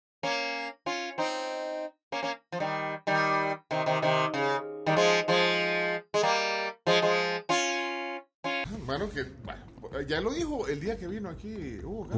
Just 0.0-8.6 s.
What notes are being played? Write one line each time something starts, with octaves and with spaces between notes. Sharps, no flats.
A#3 C#4
C#4 F4
C4 D#4
A#3 C#4
A#3 C#4
F3
D#3 G3
D#3 G3
C3 D#3
C3 D#3
C3 D#3
C#3
D#3 G3
F3 G#3
F3 G#3
G#3
G3 A#3
F3 G#3
F3 G#3
C#4 F4
C#4 F4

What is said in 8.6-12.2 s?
Bueno, que bueno, ya lo dijo el día que vino aquí Hugo Carrillo.